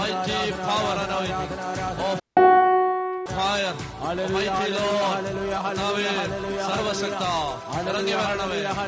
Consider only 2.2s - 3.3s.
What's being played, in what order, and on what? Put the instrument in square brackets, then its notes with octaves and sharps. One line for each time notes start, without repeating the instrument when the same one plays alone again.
[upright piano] F#4